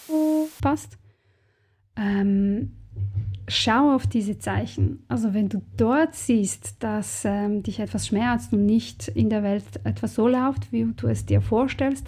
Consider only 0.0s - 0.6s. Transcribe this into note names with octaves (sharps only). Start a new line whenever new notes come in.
D#4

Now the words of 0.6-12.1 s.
passt. Ähm, schau auf diese Zeichen. Also wenn du dort siehst, dass ähm, dich etwas schmerzt und nicht in der Welt etwas so läuft, wie du es dir vorstellst,